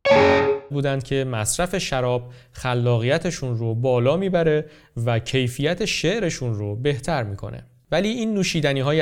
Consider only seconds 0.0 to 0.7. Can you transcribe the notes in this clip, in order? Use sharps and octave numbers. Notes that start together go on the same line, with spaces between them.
G#4 C#5 A5